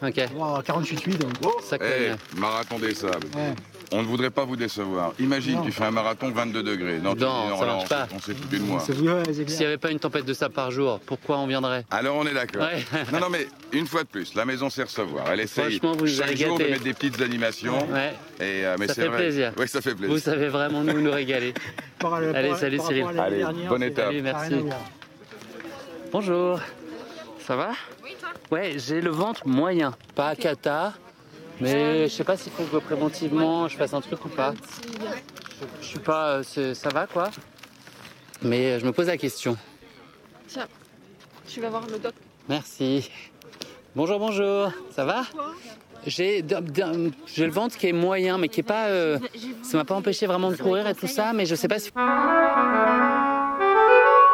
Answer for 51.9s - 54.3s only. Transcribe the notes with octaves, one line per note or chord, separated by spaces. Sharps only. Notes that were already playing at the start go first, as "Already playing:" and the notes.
B3
C#4
D4
E4
C#4
B3
A3
B3
C#4
G4
A4
B4
C#5